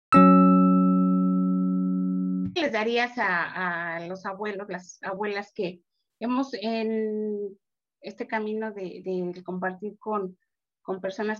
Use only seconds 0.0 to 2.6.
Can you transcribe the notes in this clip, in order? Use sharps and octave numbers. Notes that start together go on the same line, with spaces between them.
F#3 C#4 E6